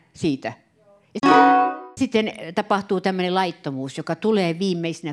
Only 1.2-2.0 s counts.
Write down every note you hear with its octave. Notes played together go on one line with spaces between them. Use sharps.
C#4 D#4 F#4 A#4 B4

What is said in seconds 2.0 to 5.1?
sitten tapahtuu tämmöinen laittomuus, joka tulee viimeisinä